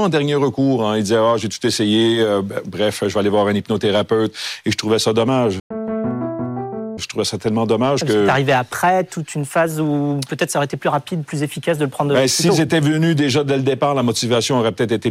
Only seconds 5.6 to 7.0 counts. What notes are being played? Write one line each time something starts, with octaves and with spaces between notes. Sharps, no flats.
A3
A3
B2
E4
B2
G4
A3